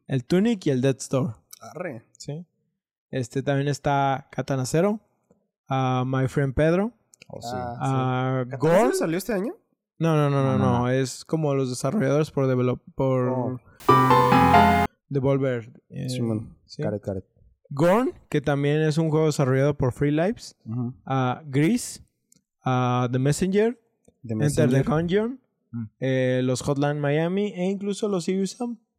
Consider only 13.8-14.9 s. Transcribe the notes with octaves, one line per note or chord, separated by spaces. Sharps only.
C3 B5 D6
B3 A5 C6
F2 G#5 B5
G#3 F5 A5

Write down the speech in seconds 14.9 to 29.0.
Devolver. eh, Simón. ¿sí? Caret, caret. Gorn, que también es un juego desarrollado por Free Lives. Ah, Grease, ah, The Messenger, De Enter the Messenger. Gungeon, Mm. eh, los Hotline Miami e incluso los Serious Sam.